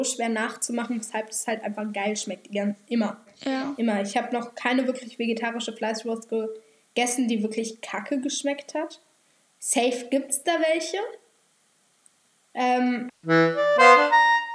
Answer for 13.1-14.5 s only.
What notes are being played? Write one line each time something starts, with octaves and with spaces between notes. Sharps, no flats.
E3
D5
B3 C5 F5
D4
A#5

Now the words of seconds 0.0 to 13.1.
schwer nachzumachen, weshalb es halt einfach geil schmeckt. Immer. Ja. Immer. Ich habe noch keine wirklich vegetarische Fleischwurst gegessen, die wirklich kacke geschmeckt hat. Safe gibt es da welche. Ähm,